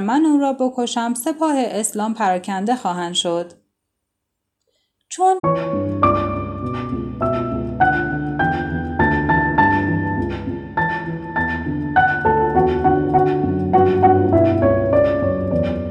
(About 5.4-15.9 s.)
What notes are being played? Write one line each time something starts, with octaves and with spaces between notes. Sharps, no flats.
E3 C#5 C#6
G2
C#2 D5 D6
C#3
B2
C#2
B2 E5 E6
C#2
D3 F#5 F#6
D3
E2 G5 G6
E2
D2 A5 A6
E3 A5 A6
G2 A5 A6
E3
C#2
C#2
E3 A5 A6
E3
E2 A5 A6
D3
D3 F#5 F#6
D2 A4 A5
E2 F#4 F#5
D3 F#4 F#5
D3 F#4 F#5
F#2
G2 F#4 F#5
G2 F#4 F#5
B2 E4 E5
C#2 C#5
C#3 D5
F#2 C#5
E2 D5